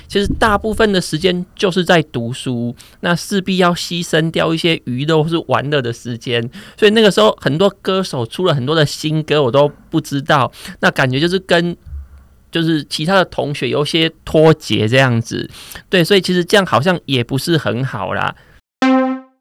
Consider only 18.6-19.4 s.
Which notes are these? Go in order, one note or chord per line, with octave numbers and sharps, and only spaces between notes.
C4